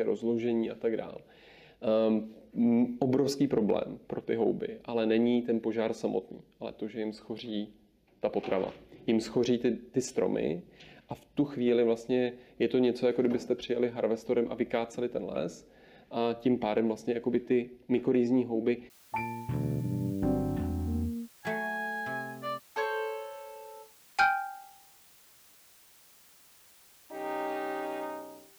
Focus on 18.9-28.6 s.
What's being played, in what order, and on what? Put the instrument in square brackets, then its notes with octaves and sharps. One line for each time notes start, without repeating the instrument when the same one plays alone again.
[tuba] A#2 [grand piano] A5 D7
[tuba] D2 [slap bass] B2 E3 F#3
[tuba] G2
[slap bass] G1 [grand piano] F#3 C4 D4
[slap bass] E2 G#3 A3
[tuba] A#3
[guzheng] F#3 A3 [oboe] G#5
[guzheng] C3
[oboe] D5
[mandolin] A4 C5 C#5
[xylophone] G5 G#5 F6 G6 D7
[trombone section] B1 C#4 D#4 [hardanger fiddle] G4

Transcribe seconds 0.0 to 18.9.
rozložení a tak dále. Um, obrovský problém pro ty houby, ale není ten požár samotný, ale to, že jim schoří ta potrava. Jim schoří ty, ty stromy a v tu chvíli vlastně je to něco, jako kdybyste přijeli harvestorem a vykáceli ten les a tím pádem vlastně jakoby ty mykorýzní houby